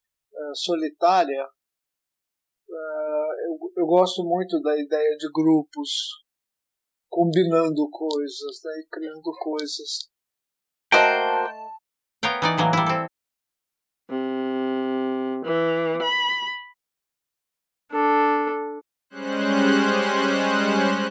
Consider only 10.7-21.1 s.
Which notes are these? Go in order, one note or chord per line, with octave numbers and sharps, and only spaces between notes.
A3 A#3 F#4 C5 D#5 G5 A5
B3 A#4 C#5 F5 G5
E3 D#4 D5
A2 E3 F#3 A#3
G3 E4
C4 A4
C3
E3
B5
D4 A4
G3 G#3 C#4 C5 F#6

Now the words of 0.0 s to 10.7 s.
solitária, eu, eu gosto muito da ideia de grupos combinando coisas, né, criando coisas.